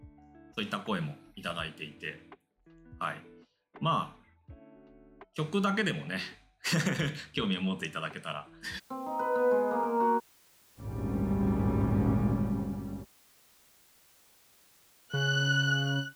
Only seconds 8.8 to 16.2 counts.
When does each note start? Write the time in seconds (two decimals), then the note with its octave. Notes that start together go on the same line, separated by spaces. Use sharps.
8.90 C4
9.06 D#4
9.19 B4
9.35 B3
9.51 G#3
9.71 A#3
9.83 A#4
10.00 F#4
10.79 G#1 D2 G2 A#2 G3 C#4
15.14 C#3 F#6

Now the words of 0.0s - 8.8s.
そういった声もいただいていて、はい。まあ、曲だけでもね、興味を持っていただけたら